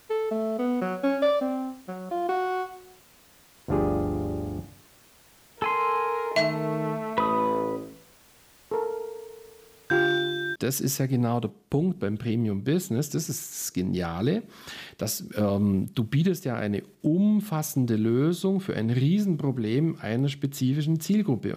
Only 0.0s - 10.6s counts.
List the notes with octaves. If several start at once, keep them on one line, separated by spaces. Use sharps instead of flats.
A4
A3
B3
F#3
C#4
D5
C4
F#3
F4
F#4
G1 D2 F3 D4 G4 G#4
A4 A#4 G#5 C6
D#3 A3 E5
A1 B4 D#6
A4 A#4
D3 F4 G4 G6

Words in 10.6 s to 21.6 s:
Das ist ja genau der Punkt beim Premium Business. Das ist das Geniale, dass ähm, du bietest ja eine umfassende Lösung für ein Riesenproblem einer spezifischen Zielgruppe.